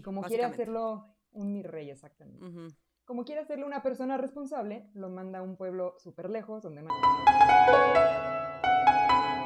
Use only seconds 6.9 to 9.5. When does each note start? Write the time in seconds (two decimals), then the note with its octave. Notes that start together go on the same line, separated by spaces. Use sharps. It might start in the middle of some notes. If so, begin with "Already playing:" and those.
Already playing: B5
7.03 B5
7.27 G#5
7.41 G#5
7.49 F#5
7.67 B4
7.73 C#5
7.95 E5
8.64 F#5
8.87 G#5
9.09 B5